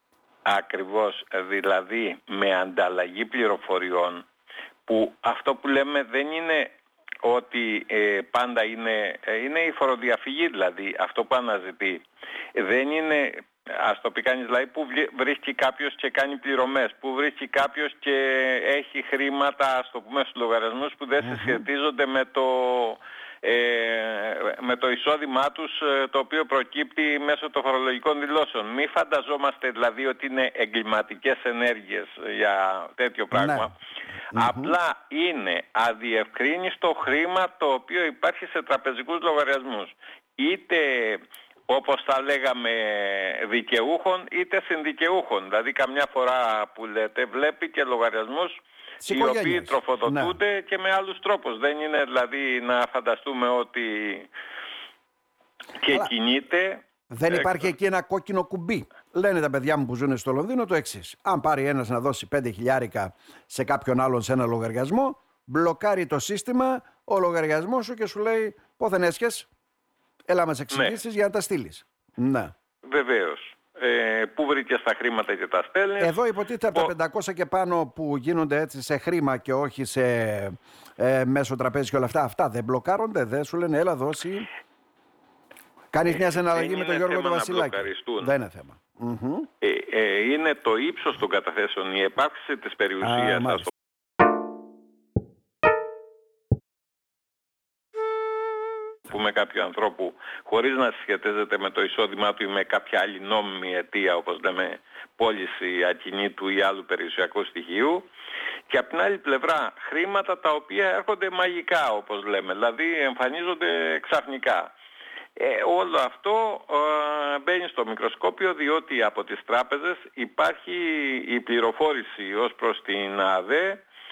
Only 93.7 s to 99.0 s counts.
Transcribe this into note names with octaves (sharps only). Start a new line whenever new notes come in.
A3 D4 F4 F#4 A#4
A4 A#4 D#5
A4